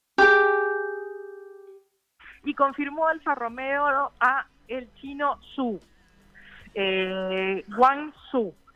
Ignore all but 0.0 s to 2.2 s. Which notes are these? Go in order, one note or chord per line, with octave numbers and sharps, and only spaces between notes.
G4 G#4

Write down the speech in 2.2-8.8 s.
y confirmó Alfa Romeo a el chino Su, eh, Wang Su,